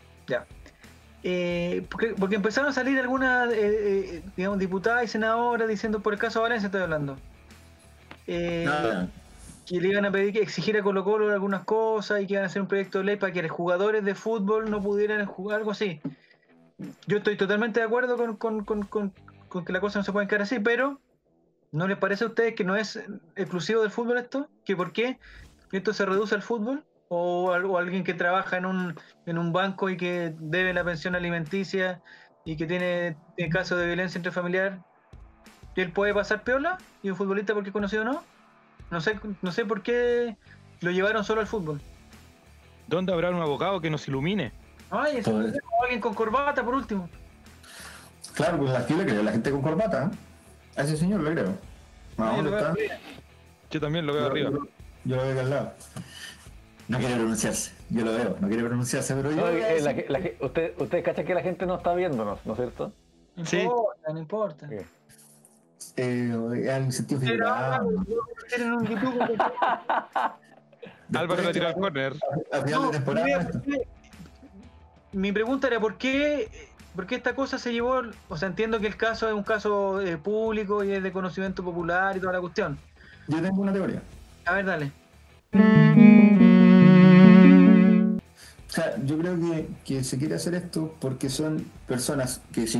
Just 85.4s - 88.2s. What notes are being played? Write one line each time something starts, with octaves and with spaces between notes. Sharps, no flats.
G3 A3
D#3
G#3 A#3
G3
F#3 A#3
A#3
D#3
D#3
A3
C#4
A3
A3